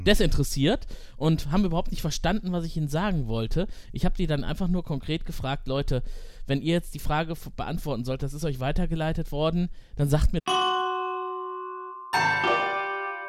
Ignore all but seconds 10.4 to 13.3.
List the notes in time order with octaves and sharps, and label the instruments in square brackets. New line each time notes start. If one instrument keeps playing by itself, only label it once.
[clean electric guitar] F#4 [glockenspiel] C6 D6
[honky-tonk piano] G#1 A5 A6 [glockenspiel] B5 G6 C#7
[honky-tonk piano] F4 D5 [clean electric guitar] G4